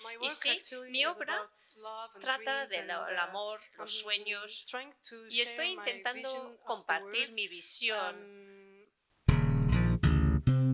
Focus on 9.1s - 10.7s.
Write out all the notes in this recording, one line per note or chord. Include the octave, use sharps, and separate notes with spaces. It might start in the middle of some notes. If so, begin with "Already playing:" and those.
D#1 C#3
A#1 D#3 F3
A1 D2 C#3
C3 C4